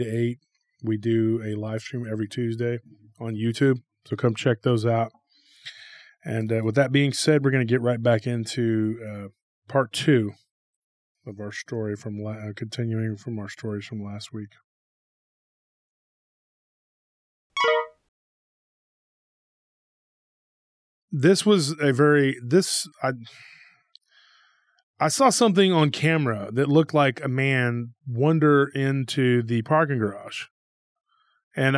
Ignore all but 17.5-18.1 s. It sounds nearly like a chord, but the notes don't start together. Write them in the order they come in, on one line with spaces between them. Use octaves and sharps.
C#6 B5 A#4 D#5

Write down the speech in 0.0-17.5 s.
to eight. We do a live stream every Tuesday on YouTube, so come check those out. And uh, with that being said, we're going to get right back into uh, part two of our story from la- uh, continuing from our stories from last week.